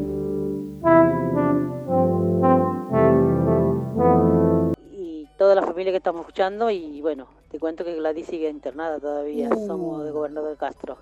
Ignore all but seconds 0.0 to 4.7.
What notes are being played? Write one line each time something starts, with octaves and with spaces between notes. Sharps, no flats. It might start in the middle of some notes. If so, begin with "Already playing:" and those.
Already playing: D2 D3 G3
E2 C3 F3 E4
D4
G2 F3 A3 C4
C4
F2 C3 E3 G3 A3
A3
F2 E3 A3 B3